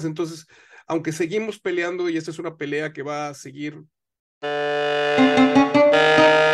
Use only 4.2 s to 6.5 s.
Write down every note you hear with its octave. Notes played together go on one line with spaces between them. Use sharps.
D3
C4
C4
C#4
D4
D#3
D#4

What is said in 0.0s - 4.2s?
Entonces, aunque seguimos peleando y esta es una pelea que va a seguir